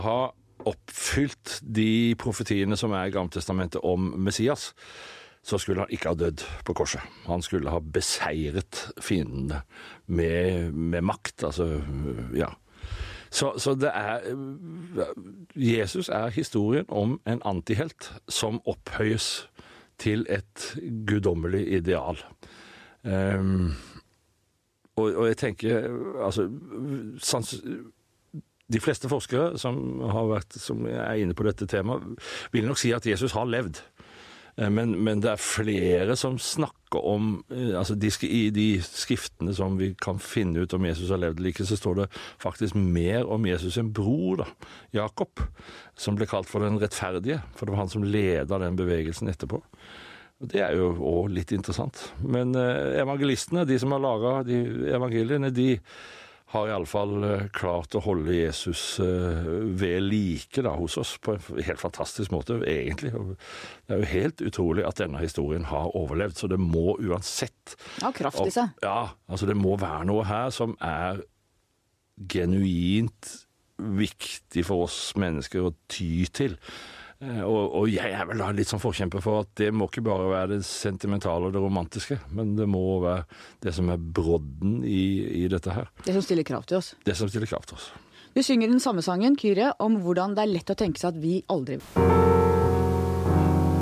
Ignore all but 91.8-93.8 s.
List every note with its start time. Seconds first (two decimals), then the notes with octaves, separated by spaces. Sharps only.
91.96 F2 C3 F#3 A#4
92.10 A4
92.22 A#4
92.61 F2 C3 F#3
93.25 F2 C3 D#3 F#3